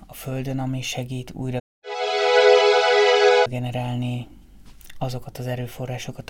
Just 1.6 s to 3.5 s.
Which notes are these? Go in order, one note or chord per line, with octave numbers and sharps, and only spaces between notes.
G#4 B4 E5 F#5 G#5